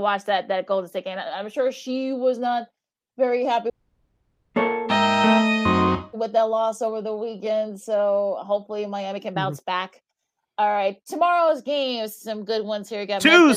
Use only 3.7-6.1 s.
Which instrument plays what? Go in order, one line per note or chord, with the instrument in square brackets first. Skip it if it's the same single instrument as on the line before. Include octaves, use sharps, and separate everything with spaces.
[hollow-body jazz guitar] A#3 A4 C#5
[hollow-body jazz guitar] G#2 [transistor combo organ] A#3 E5 G5 [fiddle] D#5
[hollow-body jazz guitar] A3
[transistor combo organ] F#2 C4 D#4